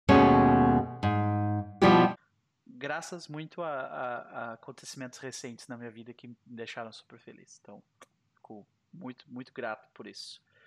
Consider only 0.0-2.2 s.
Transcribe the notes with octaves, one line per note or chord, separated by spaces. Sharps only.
D#2 B2 G#3 A3 C#4 C#5
G#2
B2 F3 G3 E4 F4 G4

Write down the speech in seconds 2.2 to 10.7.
Graças muito a, a, a acontecimentos recentes na minha vida que me deixaram super feliz. Então, fico muito, muito grato por isso.